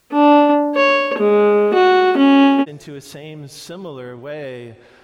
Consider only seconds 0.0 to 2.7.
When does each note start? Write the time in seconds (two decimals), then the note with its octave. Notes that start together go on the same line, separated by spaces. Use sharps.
0.13 D4
0.75 C#5
1.19 G#3
1.74 F#4
2.18 C#4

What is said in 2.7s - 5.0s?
into a same similar way